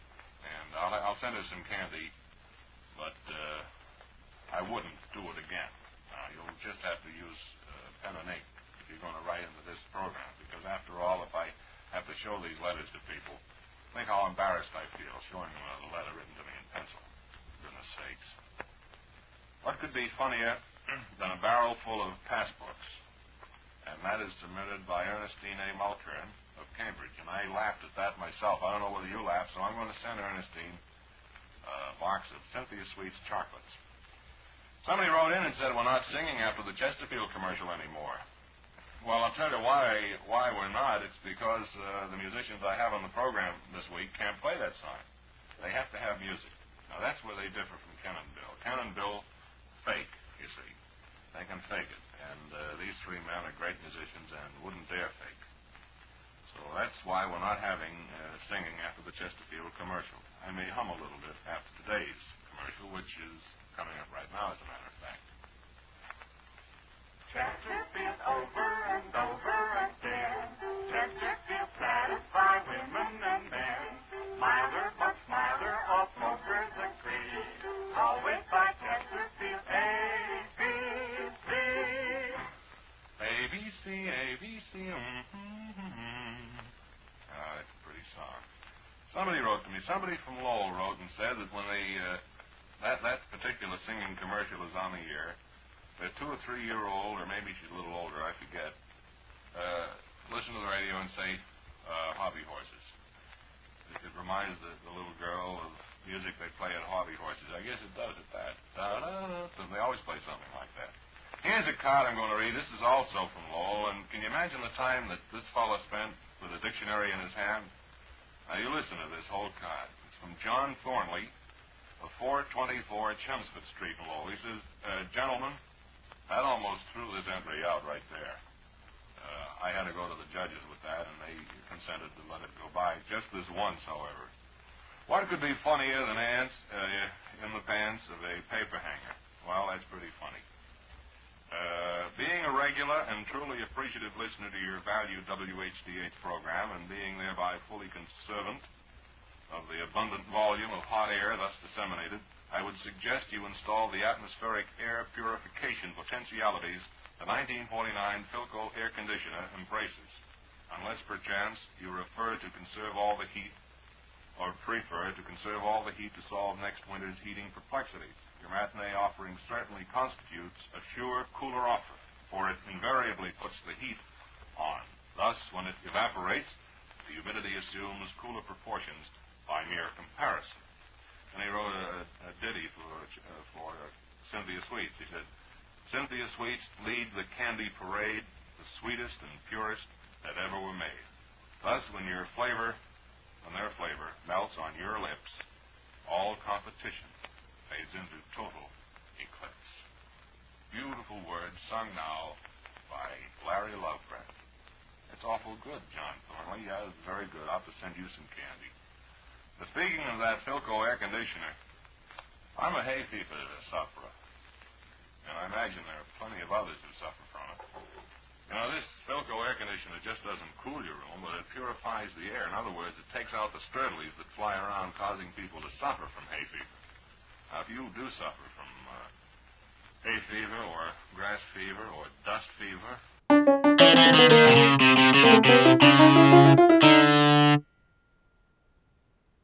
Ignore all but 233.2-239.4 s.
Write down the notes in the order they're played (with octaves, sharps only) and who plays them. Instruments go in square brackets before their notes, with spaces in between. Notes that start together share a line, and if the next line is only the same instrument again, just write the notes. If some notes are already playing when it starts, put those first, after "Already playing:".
[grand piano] D4
C#4
D4
[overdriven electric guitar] E3 [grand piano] C#4
[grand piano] C4
[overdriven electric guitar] E3
[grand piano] C4
[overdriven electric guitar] D#3 [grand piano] B3
[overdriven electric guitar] D#3 [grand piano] A#3
[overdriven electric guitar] C3
C#3
C3
C3
C#3
[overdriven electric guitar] C3 [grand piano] A#3
[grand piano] A3
[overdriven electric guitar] C3 [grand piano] B3
[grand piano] E4
[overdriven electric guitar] C#3 [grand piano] D4
[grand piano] D#4
E4
F4
E4
F4
E4
[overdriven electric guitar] D3 [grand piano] D#4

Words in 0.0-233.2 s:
and I'll, I'll send her some candy, but uh, I wouldn't do it again. Now you'll just have to use uh, pen and ink if you're going to write into this program, because after all, if I have to show these letters to people, think how embarrassed I feel showing them a letter written to me in pencil. Goodness sakes. What could be funnier than a barrel full of passbooks? And that is submitted by Ernestine A. Mulkern of Cambridge. And I laughed at that myself. I don't know whether you laughed, so I'm going to send Ernestine a box of Cynthia Sweet's chocolates. Somebody wrote in and said we're not singing after the Chesterfield commercial anymore. Well, I'll tell you why why we're not. It's because uh, the musicians I have on the program this week can't play that song. They have to have music. Now that's where they differ from Ken Bill. Ken Bill fake, you see. They can fake it. And uh, these three men are great musicians and wouldn't dare fake. So that's why we're not having uh, singing after the Chesterfield commercial. I may hum a little bit after today's commercial, which is coming up right now, as a matter of fact. Chesterfield over and over again. Chesterfield satisfy women and men. Milder, Always buy Chesterfield ABC. ABC, ABC, mm-hmm. Ah, that's a pretty song. Somebody wrote to me. Somebody from Lowell wrote and said that when they uh, that that particular singing commercial is on the air, the two or three year old, or maybe she's a little older, I forget, uh, listen to the radio and say uh, hobby horses. It, reminds the, the little girl of music they play at hobby horses. I guess it does at that. Da-da-da. They always play something like that. Here's a card I'm going to read. This is also from Lowell, and can you imagine the time that this fellow spent with a dictionary in his hand? Now, you listen to this whole card. It's from John Thornley of 424 Chelmsford Street in Lowell. He says, uh, Gentlemen, that almost threw this entry out right there. Uh, I had to go to the judges with that, and they consented to let it go by. Just this once, however. What could be funnier than ants uh, in the pants of a paper hanger? Well, that's pretty funny. Uh, being a regular and truly appreciative listener to your valued WHDH program and being thereby fully conservant of the abundant volume of hot air thus disseminated, I would suggest you install the atmospheric air purification potentialities the 1949 Philco air conditioner embraces, unless perchance you refer to conserve all the heat or prefer to conserve all the heat to solve next winter's heating perplexities. Your matinee offering certainly constitutes a sure cooler offer, for it invariably puts the heat on. Thus, when it evaporates, the humidity assumes cooler proportions by mere comparison. And he wrote a, a ditty for, uh, for uh, Cynthia Sweets. He said, Cynthia Sweets lead the candy parade, the sweetest and purest that ever were made. Thus, when your flavor when their flavor melts on your lips, all competition fades into total eclipse. Beautiful words sung now by Larry Lovegren. It's awful good, John Thornley. Yeah, it's very good. I'll have to send you some candy. But speaking of that Philco air conditioner, I'm a hay fever sufferer. And I imagine there are plenty of others who suffer from it. Know, this Philco air conditioner just doesn't cool your room, but it purifies the air. In other words, it takes out the sturdlies that fly around causing people to suffer from hay fever. Now, if you do suffer from uh, hay fever or grass fever or dust fever,